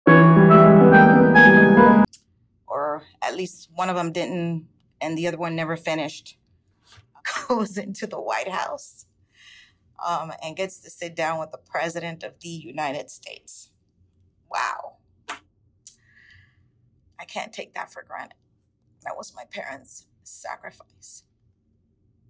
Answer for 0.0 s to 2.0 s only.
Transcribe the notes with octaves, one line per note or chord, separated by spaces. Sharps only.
E3 C#5
G3
G3 E5
G#3
B3
A#3 G5
B3
A#3 G#5
G3
G#3
A#3 B4
G#3